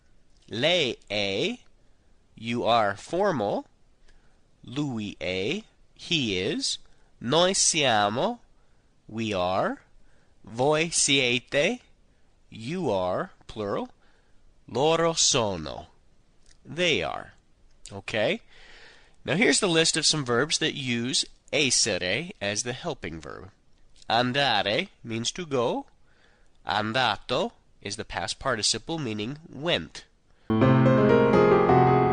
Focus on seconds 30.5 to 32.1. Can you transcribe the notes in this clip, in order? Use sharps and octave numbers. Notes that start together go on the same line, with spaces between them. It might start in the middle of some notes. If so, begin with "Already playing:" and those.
Already playing: A2
C3 C5
C5
G#3
A#4
F3 G#4
G4
C3 F#4
G#4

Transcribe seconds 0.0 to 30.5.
Lei è, you are formal. Lui è, he is. Noi siamo, we are. Voi siete, you are, plural. Loro sono, they are. Okay? Now here's the list of some verbs that use essere as the helping verb. Andare means to go. Andato is the past participle meaning went.